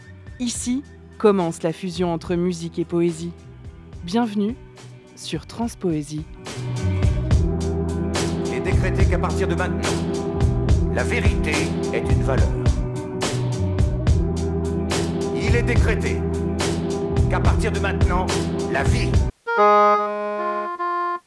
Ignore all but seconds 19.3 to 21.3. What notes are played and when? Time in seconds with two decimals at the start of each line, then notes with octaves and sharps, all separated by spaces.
19.47 A#4
19.57 G#3 G#4
19.98 G#3
20.38 F4
20.79 F4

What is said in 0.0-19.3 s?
Ici commence la fusion entre musique et poésie. Bienvenue sur Transpoésie. Il est décrété qu'à partir de maintenant, la vérité est une valeur. Il est décrété qu'à partir de maintenant, la vie